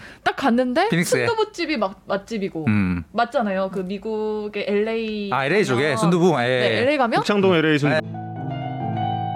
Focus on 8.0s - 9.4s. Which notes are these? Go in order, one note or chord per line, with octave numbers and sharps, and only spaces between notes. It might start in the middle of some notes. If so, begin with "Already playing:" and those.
Already playing: A2 E3
F#5
C3 D#3 F#5
F5
F#5
F5
A2 E3 G5
F#5
G5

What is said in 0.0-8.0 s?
딱 갔는데 피닉스에. 순두부집이 막 맛집이고 음. 맞잖아요 그 미국의 LA 아 LA 쪽에 가면- 순두부. 예. 네 LA 가면 북창동 LA 순두부.